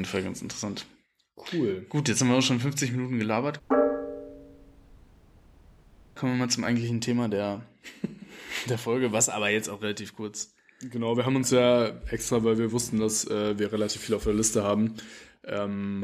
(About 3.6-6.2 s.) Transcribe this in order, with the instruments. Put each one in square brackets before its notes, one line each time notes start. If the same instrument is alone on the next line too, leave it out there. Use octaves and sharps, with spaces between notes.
[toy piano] C#4 G#4 A#4 B4 D5